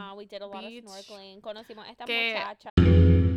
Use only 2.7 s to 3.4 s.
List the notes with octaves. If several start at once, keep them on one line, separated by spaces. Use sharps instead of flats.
F2 G#2 E3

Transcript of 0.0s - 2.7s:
Ajá, we did a lot of snorkeling. Conocimos a esta que muchacha.